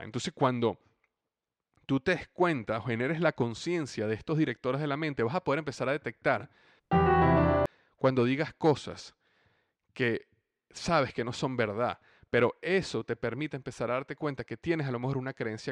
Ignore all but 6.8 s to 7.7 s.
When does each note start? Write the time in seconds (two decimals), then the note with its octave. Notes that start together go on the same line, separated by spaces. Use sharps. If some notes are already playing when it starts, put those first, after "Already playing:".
6.91 E2 G4
7.06 F#4
7.22 C3 E4
7.37 D4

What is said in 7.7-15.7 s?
cuando digas cosas que sabes que no son verdad, pero eso te permite empezar a darte cuenta que tienes a lo mejor una creencia